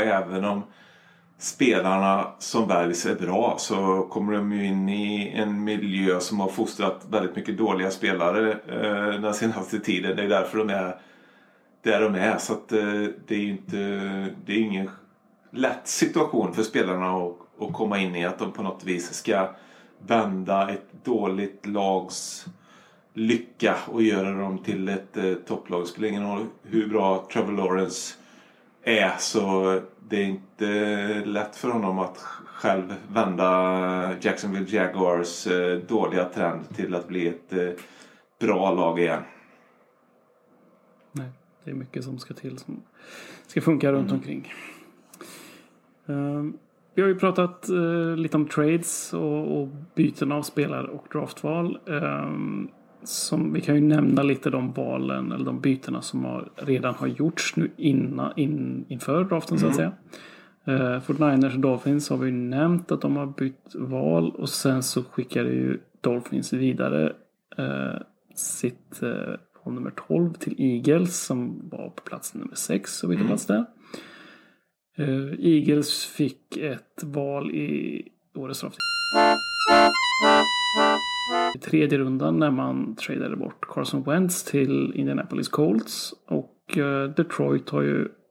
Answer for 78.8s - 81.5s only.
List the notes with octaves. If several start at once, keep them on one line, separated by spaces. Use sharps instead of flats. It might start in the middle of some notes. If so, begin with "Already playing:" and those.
Already playing: F6
A3 D4 F4 A4
E6
A3 D4 F4 A4 F6
C6
B5
C6
A3 D4 G4 B5
A3 D4 G4
B3 F4 A4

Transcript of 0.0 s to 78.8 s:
även om spelarna som väljs är bra så kommer de ju in i en miljö som har fostrat väldigt mycket dåliga spelare eh, den senaste tiden. Det är därför de är där de är. Så att, eh, det är ju inte, det är ingen lätt situation för spelarna att, att komma in i. Att de på något vis ska vända ett dåligt lags lycka och göra dem till ett eh, topplag. Det spelar ingen roll hur bra Trevor Lawrence är så det är inte lätt för honom att själv vända Jacksonville Jaguars eh, dåliga trend till att bli ett eh, bra lag igen. Nej, det är mycket som ska till som ska funka runt omkring. Ehm, vi har ju pratat eh, lite om trades och, och byten av spelare och draftval. Ehm, som, vi kan ju nämna lite de valen eller de bytena som har, redan har gjorts nu innan, in, inför draften så att säga. Uh, Fort Niners och Dolphins har vi ju nämnt att de har bytt val och sen så skickade ju Dolphins vidare eh, sitt uh, från nummer 12 till Eagles som var på plats nummer 6 och bytte plats där. Uh, Eagles fick ett val i årets draft